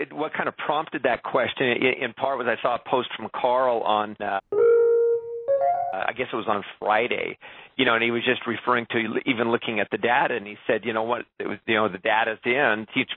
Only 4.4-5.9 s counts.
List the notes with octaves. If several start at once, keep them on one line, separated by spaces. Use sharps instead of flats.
G#4
A#4
C#5
F5
F#5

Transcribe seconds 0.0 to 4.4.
What kind of prompted that question in, part was I saw a post from Carl on, uh,